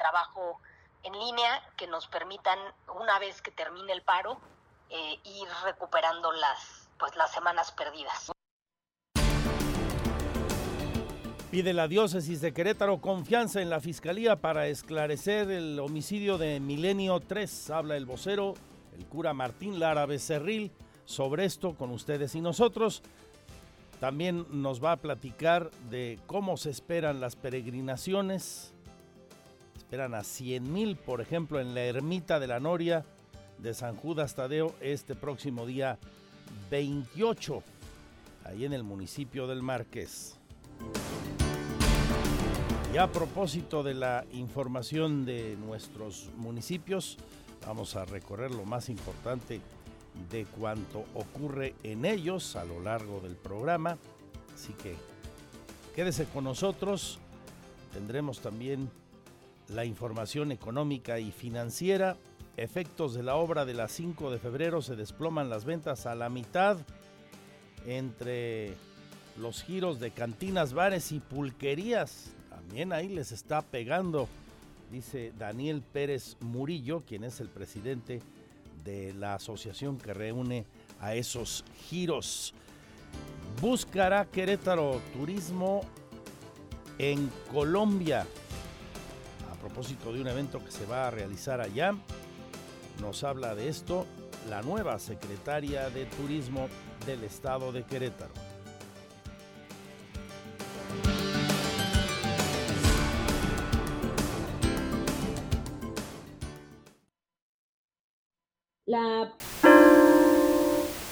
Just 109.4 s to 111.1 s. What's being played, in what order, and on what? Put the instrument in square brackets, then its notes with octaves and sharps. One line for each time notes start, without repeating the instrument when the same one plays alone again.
[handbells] D4 D#4 F4 C5 D5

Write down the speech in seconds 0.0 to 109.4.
trabajo en línea que nos permitan una vez que termine el paro ir recuperando las pues las semanas perdidas. Pide la diócesis de Querétaro confianza en la fiscalía para esclarecer el homicidio de Milenio 3. Habla el vocero, el cura Martín Lara Becerril, sobre esto con ustedes y nosotros. También nos va a platicar de cómo se esperan las peregrinaciones. Esperan a 100 mil, por ejemplo, en la ermita de la Noria de San Judas Tadeo este próximo día 28, ahí en el municipio del Marqués. Y a propósito de la información de nuestros municipios, vamos a recorrer lo más importante de cuanto ocurre en ellos a lo largo del programa. Así que quédese con nosotros. Tendremos también la información económica y financiera. Efectos de la obra de la 5 de febrero se desploman las ventas a la mitad entre los giros de cantinas, bares y pulquerías también ahí les está pegando, dice Daniel Pérez Murillo, quien es el presidente de la asociación que reúne a esos giros. Buscará Querétaro Turismo en Colombia. A propósito de un evento que se va a realizar allá, nos habla de esto la nueva secretaria de Turismo del estado de Querétaro. La